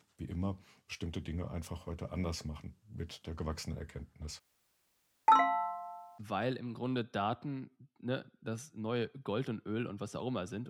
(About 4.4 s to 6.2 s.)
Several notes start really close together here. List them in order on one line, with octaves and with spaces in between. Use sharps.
A5 E6 C6 F5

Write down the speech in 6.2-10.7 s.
Weil im Grunde Daten ne, das neue Gold und Öl und was auch immer sind